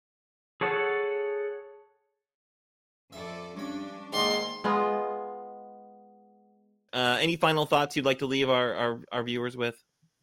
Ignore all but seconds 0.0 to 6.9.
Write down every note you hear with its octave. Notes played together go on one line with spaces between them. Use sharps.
G#4 A4 C#5 F#5 A5
F2 A4 D5 E5
G2 C#4 D4 B5
G#2 D#3 A#3 G4 D5 D#5 C6
G#3 B3 F4